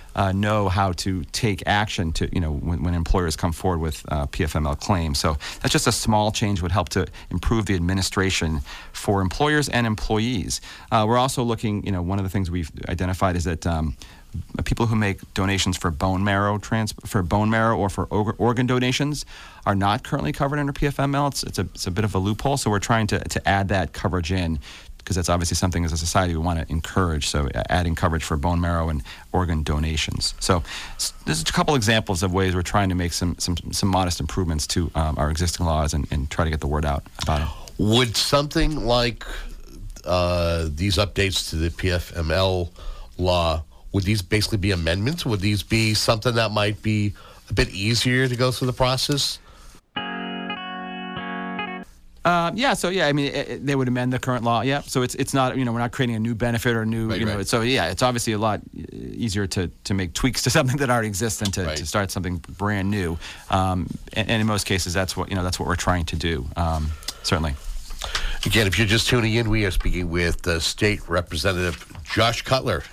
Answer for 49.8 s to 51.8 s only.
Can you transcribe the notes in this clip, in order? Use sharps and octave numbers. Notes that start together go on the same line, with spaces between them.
F#3 A#3 C#4 G#4
G#4
F#4
F#3 A#3 C#4
G#4
F#4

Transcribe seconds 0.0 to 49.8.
uh, know how to take action to you know when, when employers come forward with uh, PFML claims. So that's just a small change would help to improve the administration for employers and employees. Uh, we're also looking you know one of the things we've identified is that um, people who make donations for bone marrow trans for bone marrow or for org- organ donations are not currently covered under PFML. It's, it's, a, it's a bit of a loophole, so we're trying to, to add that coverage in because that's obviously something as a society we want to encourage. So uh, adding coverage for bone marrow and organ donations. So there's a couple examples of ways we're trying to make some some, some modest improvements to um, our existing laws and, and try to get the word out about them. Would something like uh, these updates to the PFML law, would these basically be amendments? Would these be something that might be a bit easier to go through the process?